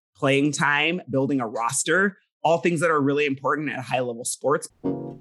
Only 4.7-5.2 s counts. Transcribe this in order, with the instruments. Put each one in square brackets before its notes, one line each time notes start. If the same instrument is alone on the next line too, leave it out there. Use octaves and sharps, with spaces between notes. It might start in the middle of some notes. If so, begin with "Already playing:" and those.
[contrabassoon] F#2 [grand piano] C#3 E3 A#3 C#4 F#4